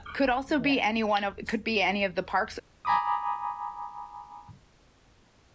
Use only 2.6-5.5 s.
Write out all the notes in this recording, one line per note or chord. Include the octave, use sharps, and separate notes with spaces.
G#5 A#5 B5 D6 D#6